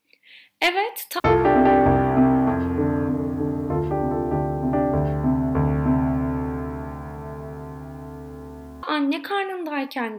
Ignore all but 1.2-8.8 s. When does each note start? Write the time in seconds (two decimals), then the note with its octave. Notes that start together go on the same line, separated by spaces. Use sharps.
1.24 C2 F4 A4
1.45 D4 G4
1.55 C3
1.65 D4 G4
1.86 C2
2.17 C3
2.47 F2
2.78 D3
3.08 F2
3.40 D3
3.70 D2 F4 A4
3.91 D4 G4
4.01 C3
4.11 F4 A4
4.31 D2 D4 G4
4.63 C3
4.73 D4 G4
4.93 D2
5.24 C3
5.55 D2
5.85 C3